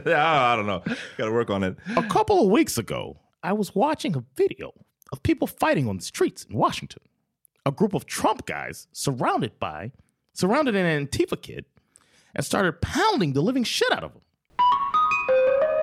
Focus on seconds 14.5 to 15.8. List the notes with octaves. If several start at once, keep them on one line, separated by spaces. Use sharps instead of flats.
B5
C#6
D#6
D#7
C5
C#5
D#5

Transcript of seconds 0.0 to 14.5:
yeah, I don't know. Got to work on it. A couple of weeks ago, I was watching a video of people fighting on the streets in Washington. A group of Trump guys surrounded by, surrounded an Antifa kid and started pounding the living shit out of him.